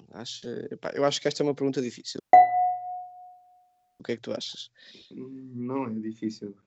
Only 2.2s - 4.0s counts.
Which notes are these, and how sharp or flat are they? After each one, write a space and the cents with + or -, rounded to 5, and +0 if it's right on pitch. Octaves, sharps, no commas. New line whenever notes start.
F#5 -35